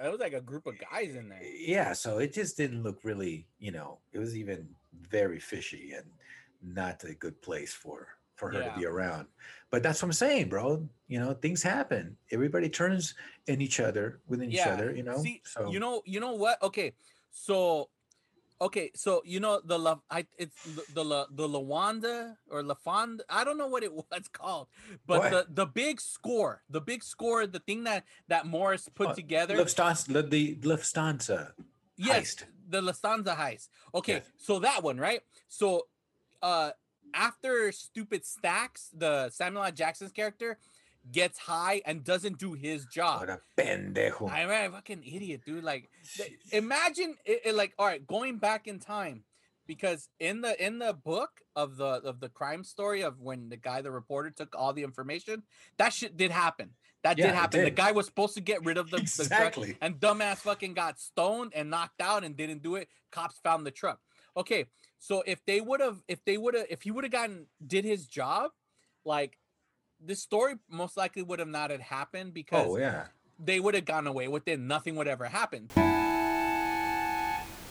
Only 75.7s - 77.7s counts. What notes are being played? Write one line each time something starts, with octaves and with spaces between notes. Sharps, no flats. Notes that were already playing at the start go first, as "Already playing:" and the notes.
E4 F#5 G#5 A5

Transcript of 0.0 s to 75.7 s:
It was like a group of guys in there. yeah so it just didn't look really you know it was even very fishy and not a good place for for her to be around but that's what i'm saying bro you know things happen everybody turns in each other within each other you know See, so you know, you know what? Okay, so, okay, so you know the La, I it's the the La, the Lawanda or Lafond. I don't know what it was called, but What? the the big score, the big score, the thing that that Morris put Oh, together. Lufthansa, the- the Lufthansa yes, heist. the Lufthansa heist. Okay, Yes. so that one, right? So, uh, after stupid stacks, the Samuel L. Jackson's character gets high and doesn't do his job. what a pendejo I'm a fucking idiot, dude. Like, th- imagine it, it, like, all right, going back in time, because in the in the book of the of the crime story of when the guy, the reporter, took all the information, that shit did happen. That Yeah, did happen. The guy was supposed to get rid of the, the drug, Exactly. and dumbass fucking got stoned and knocked out and didn't do it. Cops found the truck. Okay, so if they would have, if they would have, if he would have gotten did his job, like this story most likely would have not had happened because oh yeah they would have gone away with it. Nothing would ever happen.